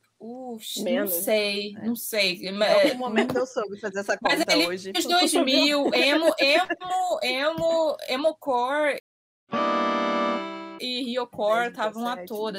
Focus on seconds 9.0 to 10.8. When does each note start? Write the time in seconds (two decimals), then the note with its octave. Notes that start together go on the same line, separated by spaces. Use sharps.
9.53 G3 A#3 B3 D4 E4 D#5